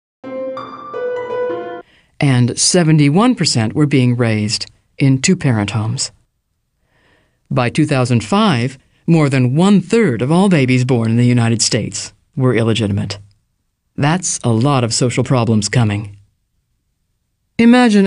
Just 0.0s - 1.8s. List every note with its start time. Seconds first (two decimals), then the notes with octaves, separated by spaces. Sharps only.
0.24 C4
0.57 D6
0.94 B4
1.16 B5
1.30 B4
1.49 F4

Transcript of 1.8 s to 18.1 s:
and 71% were being raised in two parent homes. By 2005, more than one third of all babies born in the United States were illegitimate. That's a lot of social problems coming. Imagine